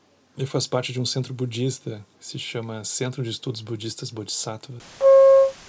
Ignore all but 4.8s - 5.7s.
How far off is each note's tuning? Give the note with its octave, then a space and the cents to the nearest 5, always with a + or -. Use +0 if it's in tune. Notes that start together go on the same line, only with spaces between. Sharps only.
C#5 -45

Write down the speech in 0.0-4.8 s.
ele faz parte de um centro budista que se chama Centro de Estudos Budistas Bodhisattva,